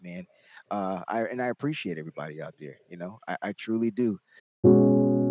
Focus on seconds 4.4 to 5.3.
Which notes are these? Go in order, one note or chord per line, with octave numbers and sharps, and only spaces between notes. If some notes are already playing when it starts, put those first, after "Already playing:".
B2 G#3 C#4 F#4